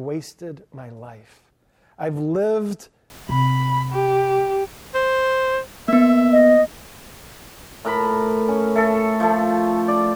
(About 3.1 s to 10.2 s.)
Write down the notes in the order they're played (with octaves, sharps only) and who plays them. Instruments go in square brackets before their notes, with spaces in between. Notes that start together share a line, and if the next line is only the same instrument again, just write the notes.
[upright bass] C3 [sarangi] B5
[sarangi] G4
[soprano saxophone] C5
[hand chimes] A#3 B3 [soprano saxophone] E5
[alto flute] D#5
[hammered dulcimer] A2 A#4 B5
C#4
A3 A4
F3 A3
D5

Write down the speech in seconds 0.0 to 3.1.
wasted my life. I've lived